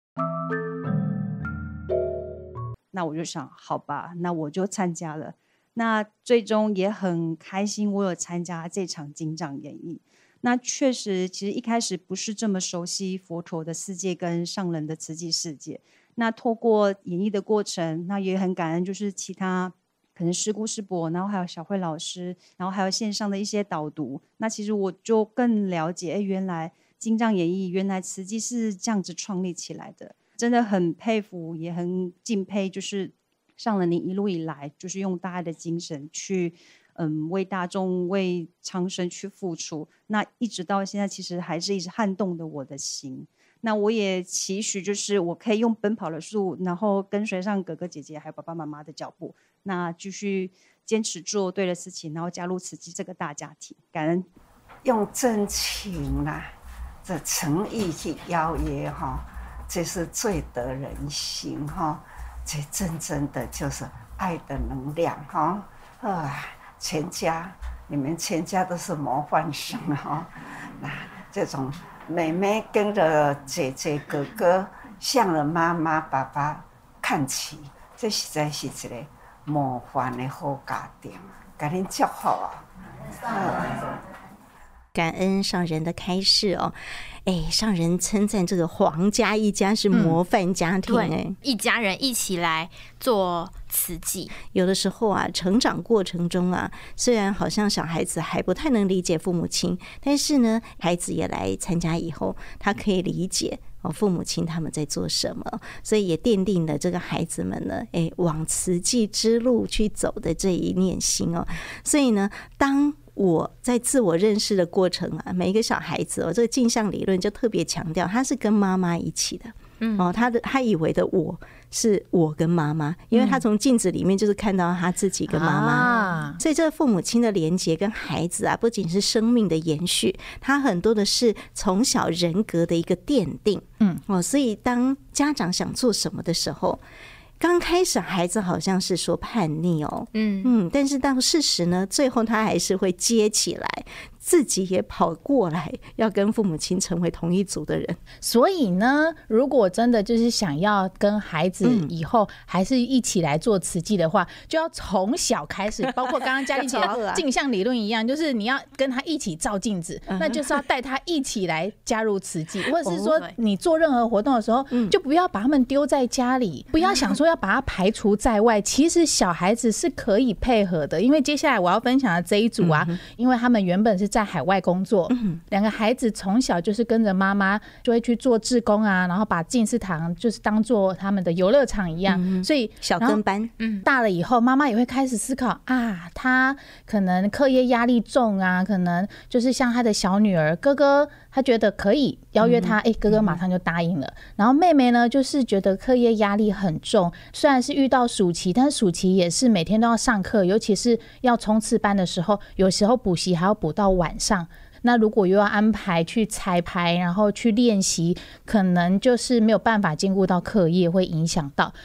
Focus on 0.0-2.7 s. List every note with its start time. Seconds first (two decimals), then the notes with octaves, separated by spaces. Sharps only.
0.17 E3 C4 E5 D6 E6
0.49 C4 A4 D#6 G6 A6
0.84 A#2 D3 D#3 F#3 G3 A3
1.40 E2 A3 F6
1.89 F#4 G#4 B4 C#5 D#5 E5
2.55 A#2 C#6